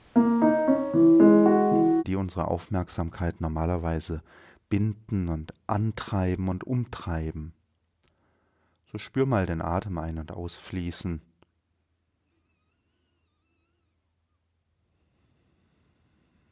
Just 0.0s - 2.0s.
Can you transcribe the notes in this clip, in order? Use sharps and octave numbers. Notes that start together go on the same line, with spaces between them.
A#3
D#4
C#4
E3
G#3
F#4
E3